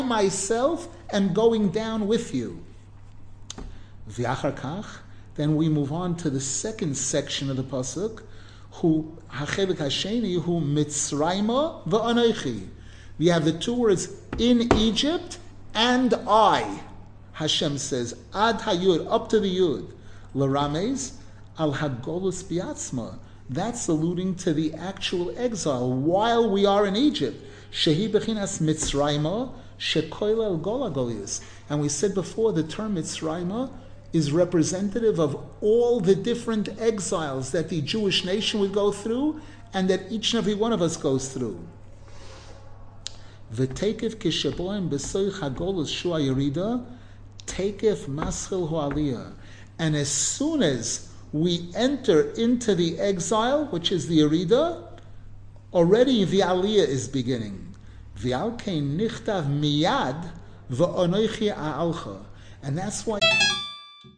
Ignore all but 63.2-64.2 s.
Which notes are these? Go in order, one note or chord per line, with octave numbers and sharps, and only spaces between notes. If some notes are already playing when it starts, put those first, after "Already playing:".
E5
A5
G#5
D6